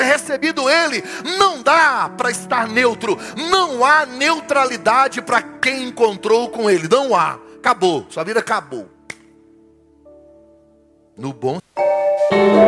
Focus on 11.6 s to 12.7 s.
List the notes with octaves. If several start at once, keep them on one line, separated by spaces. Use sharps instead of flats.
C#5 D5 G5 A#5
D5
G#3 F#4 G4 A4
D#4 A#4 C#5 E5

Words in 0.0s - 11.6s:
recebido ele, não dá para estar neutro, não há neutralidade para quem encontrou com ele, não há acabou, sua vida acabou. No bom